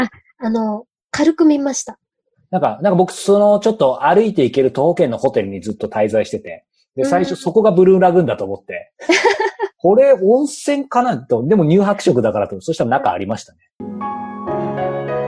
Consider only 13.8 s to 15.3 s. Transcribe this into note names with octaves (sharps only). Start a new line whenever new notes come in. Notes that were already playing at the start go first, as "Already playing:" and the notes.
Already playing: G#2 F#3 B3 G#4
G#5 C#6
C#2 C#3 F#3 D#5 G#5
C#5 F#5
B4 D#5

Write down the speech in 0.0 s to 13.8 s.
ああの、軽く見ました。なんか、なんか僕そのちょっと歩いて行ける徒歩圏のホテルにずっと滞在してて、で、最初そこがブルーラグーンだと思って、これ温泉かな？と、でも乳白色だからと、そしたら中ありましたね。